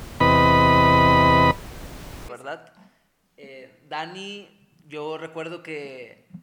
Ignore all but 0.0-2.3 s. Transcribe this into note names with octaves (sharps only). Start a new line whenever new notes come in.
E2 C3 B4 D#5 B5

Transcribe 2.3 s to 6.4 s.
¿verdad? Eh, Dani, yo recuerdo que